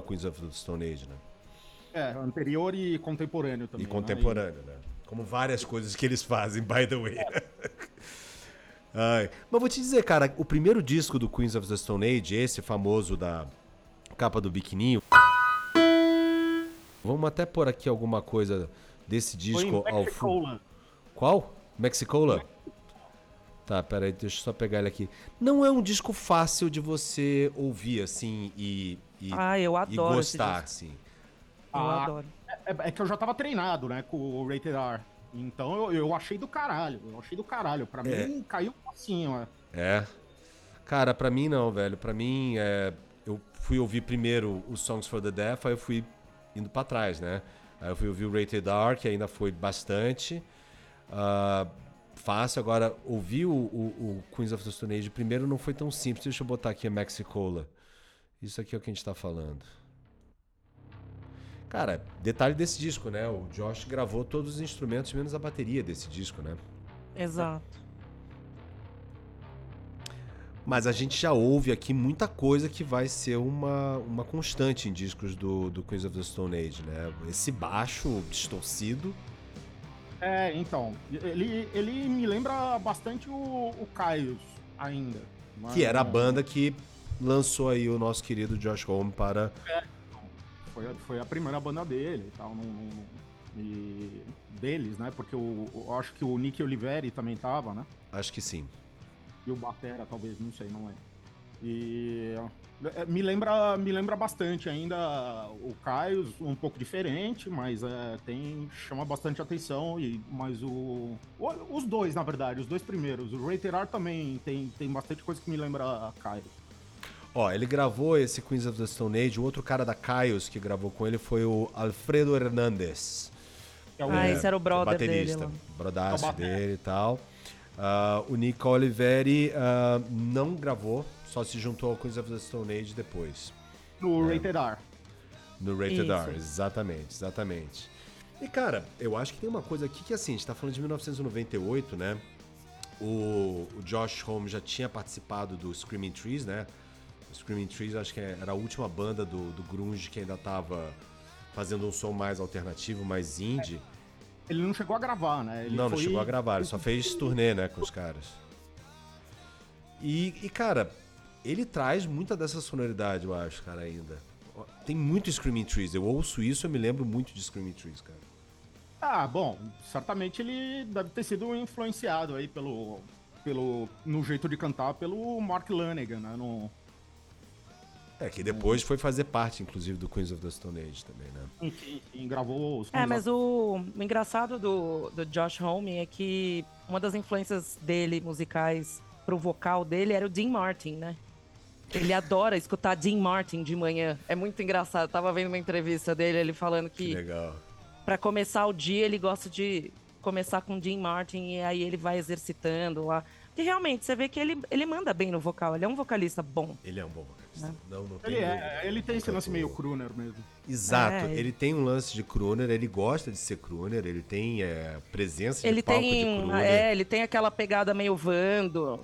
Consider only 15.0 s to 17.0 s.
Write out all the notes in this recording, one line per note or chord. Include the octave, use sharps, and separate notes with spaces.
B5 D#6 F#6
E4